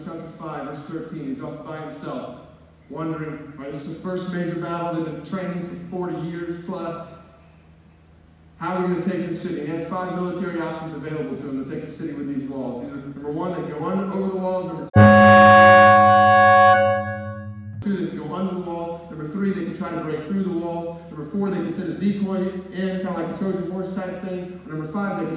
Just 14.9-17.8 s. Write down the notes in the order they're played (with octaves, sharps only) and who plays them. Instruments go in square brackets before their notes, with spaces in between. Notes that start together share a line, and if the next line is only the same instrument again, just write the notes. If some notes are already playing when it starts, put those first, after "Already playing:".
[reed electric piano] G#2 [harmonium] C#5 F#5